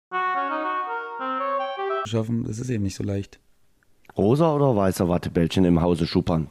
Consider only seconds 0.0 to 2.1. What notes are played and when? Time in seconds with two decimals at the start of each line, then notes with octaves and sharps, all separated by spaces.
0.13 F#4
0.36 C#4
0.50 D#4
0.64 F#4
0.89 A#4
1.20 C4
1.40 C#5
1.60 G5
1.78 G4
1.90 E5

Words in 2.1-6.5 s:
schaffen. Das ist eben nicht so leicht. Rosa oder weiße Wattebällchen im Hause Schuppern?